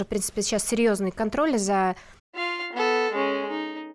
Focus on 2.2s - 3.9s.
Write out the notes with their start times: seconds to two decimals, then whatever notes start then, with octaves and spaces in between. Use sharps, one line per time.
2.35 F4 F5
2.73 B3 A4
3.11 G#3 C#4
3.50 D#4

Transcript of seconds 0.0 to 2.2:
же, в принципе, сейчас серьезный контроль за